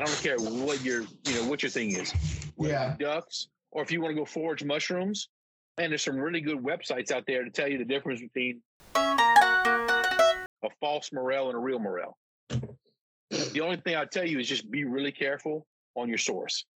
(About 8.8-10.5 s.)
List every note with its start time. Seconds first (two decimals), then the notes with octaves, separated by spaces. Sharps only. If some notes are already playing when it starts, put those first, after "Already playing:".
8.95 C#4 E5
9.18 A#3 A#5
9.36 G#5
9.41 F#4 F#5
9.65 A#3
9.88 F#4 F#5
10.04 F#5
10.11 F#4
10.19 E5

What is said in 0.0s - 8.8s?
I don't care what your, you know, what your thing is. Yeah. Ducks, or if you want to go forage mushrooms, and there's some really good websites out there to tell you the difference between